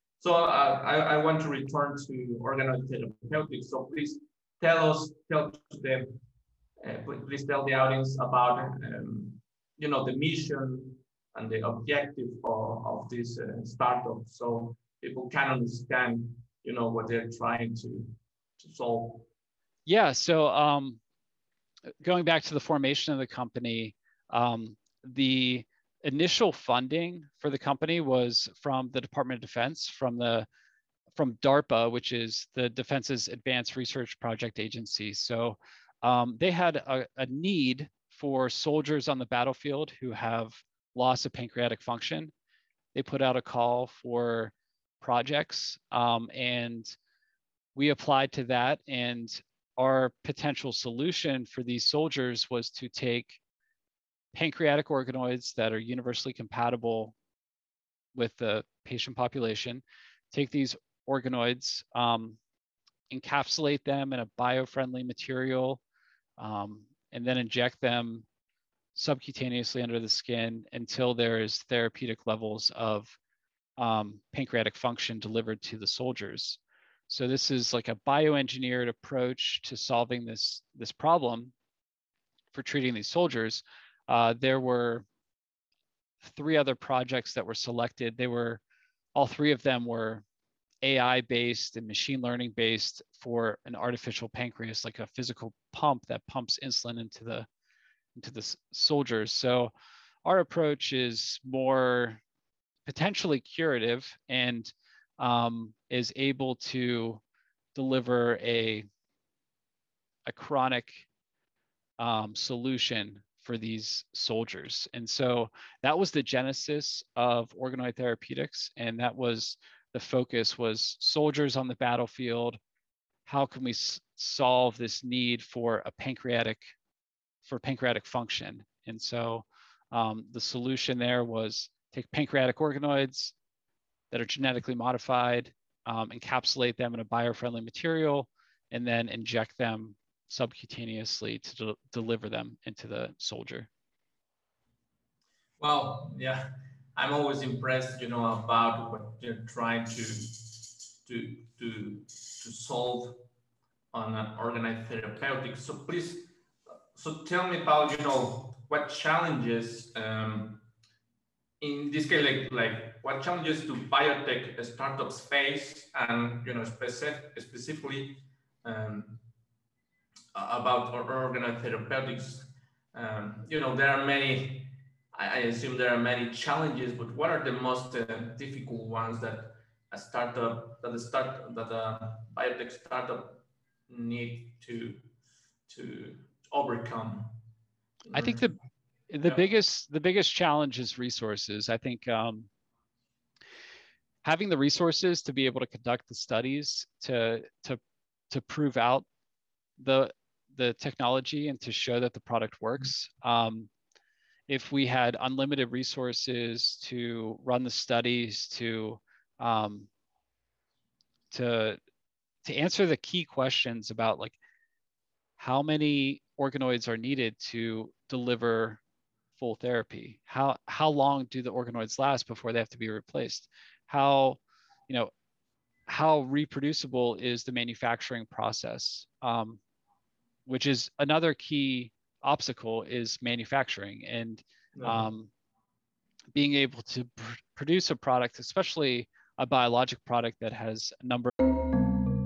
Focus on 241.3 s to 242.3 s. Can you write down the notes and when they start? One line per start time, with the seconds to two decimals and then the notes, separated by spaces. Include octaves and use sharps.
241.39 D2 C4 C5
241.73 C3 G3 B3
242.07 C3